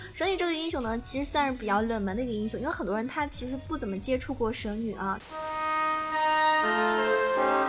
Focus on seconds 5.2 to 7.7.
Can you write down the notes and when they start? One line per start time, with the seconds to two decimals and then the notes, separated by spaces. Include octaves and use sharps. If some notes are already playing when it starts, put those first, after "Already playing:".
5.31 D#4
6.12 D#4 D#5 A#5
6.63 A3 F4 A4 G6
6.98 C5
7.36 C#4 D#4 G4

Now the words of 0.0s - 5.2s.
蛇女这个英雄呢，其实算是比较冷门的一个英雄，因为很多人他其实不怎么接触过蛇女啊。